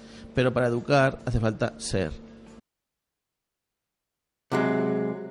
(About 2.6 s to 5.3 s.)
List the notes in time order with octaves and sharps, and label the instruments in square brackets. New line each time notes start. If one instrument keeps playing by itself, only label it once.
[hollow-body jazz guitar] C3 F#3 G#3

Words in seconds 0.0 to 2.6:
pero para educar hace falta ser